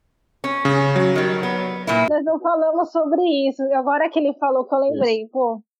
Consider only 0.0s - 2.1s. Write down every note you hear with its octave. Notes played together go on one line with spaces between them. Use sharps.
C#4
C#3
F#3
D#3 G3
B3
A#2 A#3 E4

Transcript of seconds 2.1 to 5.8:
nós não falamos sobre isso. Agora que ele falou que eu lembrei, pô.